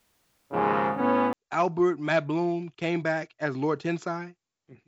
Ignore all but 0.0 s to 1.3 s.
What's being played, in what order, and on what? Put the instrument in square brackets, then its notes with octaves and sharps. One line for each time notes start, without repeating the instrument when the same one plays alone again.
[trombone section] D#2 G#2 C#3 F3
A2 B3 C#4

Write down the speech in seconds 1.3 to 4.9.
Albert Matt Bloom came back as Lord Tensai?